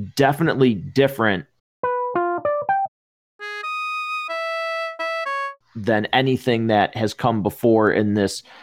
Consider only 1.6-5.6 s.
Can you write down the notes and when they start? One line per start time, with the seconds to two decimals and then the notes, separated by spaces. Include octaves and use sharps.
1.83 B4
2.15 F4
2.45 D5
2.69 G5
3.41 G#4
3.63 D#6
4.29 E5
4.99 E5
5.26 C#5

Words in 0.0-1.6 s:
definitely different